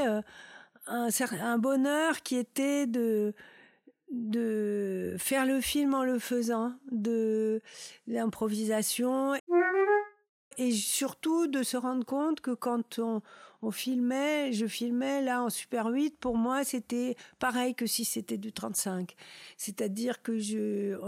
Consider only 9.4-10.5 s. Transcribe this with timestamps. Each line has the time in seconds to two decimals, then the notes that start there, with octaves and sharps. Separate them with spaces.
9.49 F4
9.60 F#4
9.72 G4
9.86 G#4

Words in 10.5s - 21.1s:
et surtout de se rendre compte que quand on, on filmait, je filmais là en Super 8, pour moi c'était pareil que si c'était du 35. C'est-à-dire que je,